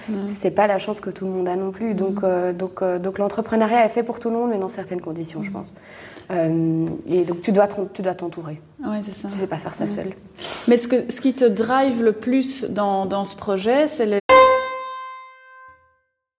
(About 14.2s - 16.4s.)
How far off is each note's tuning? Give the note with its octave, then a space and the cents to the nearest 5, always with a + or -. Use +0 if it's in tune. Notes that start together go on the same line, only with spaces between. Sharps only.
C5 -10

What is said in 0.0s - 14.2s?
C'est pas la chance que tout le monde a non plus. Donc, donc, donc l'entrepreneuriat est fait pour tout le monde, mais dans certaines conditions, je pense. et donc tu dois tu dois t'entourer. Ouais, c'est ça. Tu sais pas faire ça seul. Mais ce, que, ce qui te drive le plus dans, dans ce projet, c'est les